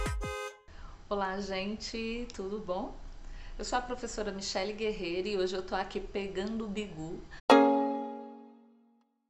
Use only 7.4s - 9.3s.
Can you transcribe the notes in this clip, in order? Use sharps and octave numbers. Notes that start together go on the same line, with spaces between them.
A#3 C#4 G#4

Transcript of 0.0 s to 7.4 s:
Olá, gente, tudo bom? Eu sou a professora Michele Guerreiro e hoje eu estou aqui pegando o bigu